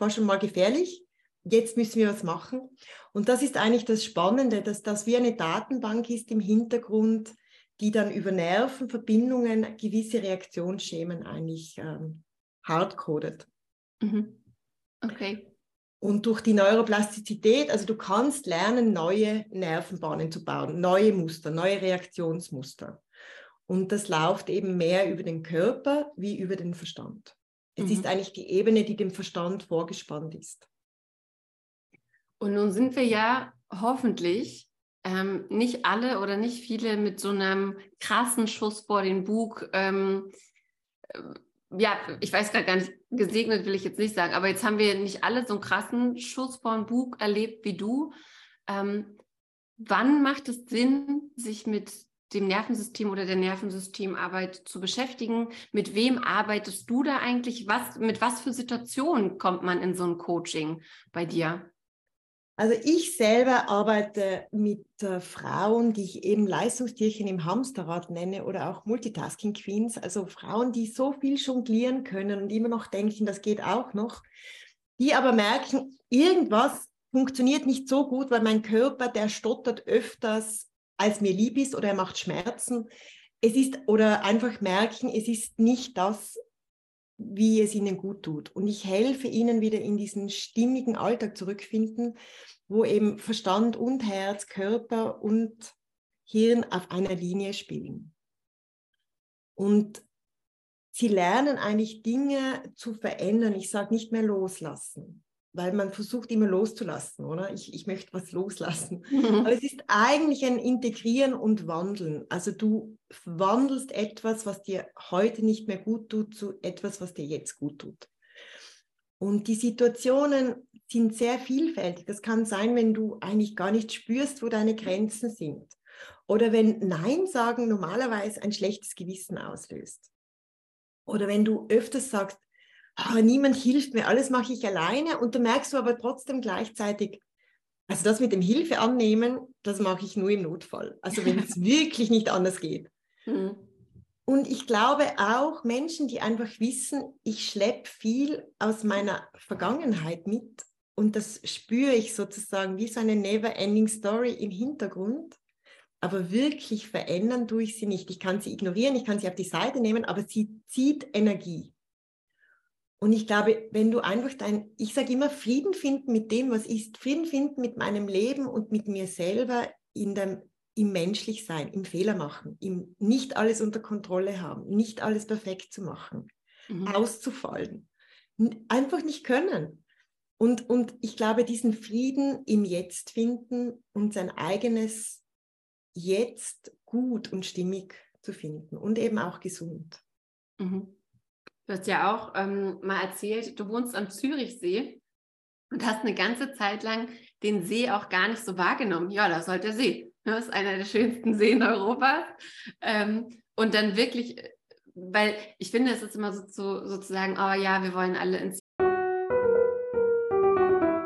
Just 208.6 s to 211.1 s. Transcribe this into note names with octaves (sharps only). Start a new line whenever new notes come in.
F#4
B4
A#4
B4
A#4
G4
G4
F#4
F#4
E4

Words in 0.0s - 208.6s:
war schon mal gefährlich, jetzt müssen wir was machen. Und das ist eigentlich das Spannende, dass das wie eine Datenbank ist im Hintergrund, die dann über Nervenverbindungen gewisse Reaktionsschemen eigentlich ähm, hardcodet. Mhm. Okay. Und durch die Neuroplastizität, also du kannst lernen, neue Nervenbahnen zu bauen, neue Muster, neue Reaktionsmuster. Und das läuft eben mehr über den Körper wie über den Verstand. Es mhm. ist eigentlich die Ebene, die dem Verstand vorgespannt ist. Und nun sind wir ja hoffentlich ähm, nicht alle oder nicht viele mit so einem krassen Schuss vor den Bug. Ähm, äh, ja, ich weiß gerade gar nicht, gesegnet will ich jetzt nicht sagen, aber jetzt haben wir nicht alle so einen krassen Schuss vor den Bug erlebt wie du. Ähm, wann macht es Sinn, sich mit dem Nervensystem oder der Nervensystemarbeit zu beschäftigen? Mit wem arbeitest du da eigentlich? Was, mit was für Situationen kommt man in so ein Coaching bei dir? Also ich selber arbeite mit äh, Frauen, die ich eben Leistungstierchen im Hamsterrad nenne oder auch Multitasking Queens, also Frauen, die so viel jonglieren können und immer noch denken, das geht auch noch, die aber merken, irgendwas funktioniert nicht so gut, weil mein Körper, der stottert öfters, als mir lieb ist oder er macht Schmerzen. Es ist, oder einfach merken, es ist nicht das, wie es ihnen gut tut. Und ich helfe ihnen wieder in diesen stimmigen Alltag zurückfinden, wo eben Verstand und Herz, Körper und Hirn auf einer Linie spielen. Und sie lernen eigentlich Dinge zu verändern. Ich sage nicht mehr loslassen, weil man versucht immer loszulassen, oder? Ich, ich möchte was loslassen. Aber es ist eigentlich ein Integrieren und Wandeln. Also du wandelst etwas, was dir heute nicht mehr gut tut, zu etwas, was dir jetzt gut tut. Und die Situationen sind sehr vielfältig. Das kann sein, wenn du eigentlich gar nicht spürst, wo deine Grenzen sind. Oder wenn Nein sagen normalerweise ein schlechtes Gewissen auslöst. Oder wenn du öfters sagst, oh, niemand hilft mir, alles mache ich alleine und du merkst du aber trotzdem gleichzeitig, also das mit dem Hilfe annehmen, das mache ich nur im Notfall. Also wenn es wirklich nicht anders geht. Mhm. und ich glaube auch Menschen, die einfach wissen, ich schleppe viel aus meiner Vergangenheit mit und das spüre ich sozusagen wie so eine never-ending Story im Hintergrund. Aber wirklich verändern tue ich sie nicht. Ich kann sie ignorieren, ich kann sie auf die Seite nehmen, aber sie zieht Energie. Und ich glaube, wenn du einfach dein, ich sage immer, Frieden finden mit dem, was ist, Frieden finden mit meinem Leben und mit mir selber in dem, im Menschlichsein, im Fehler machen, im nicht alles unter Kontrolle haben, nicht alles perfekt zu machen, mhm. auszufallen, einfach nicht können. Und, und ich glaube, diesen Frieden im Jetzt finden und sein eigenes Jetzt gut und stimmig zu finden und eben auch gesund. Mhm. Du hast ja auch ähm, mal erzählt, du wohnst am Zürichsee und hast eine ganze Zeit lang den See auch gar nicht so wahrgenommen. Ja, das ist halt der See. Das ist einer der schönsten Seen Europas. Ähm, und dann wirklich weil ich finde, es ist immer so zu, sozusagen, oh ja, wir wollen alle ins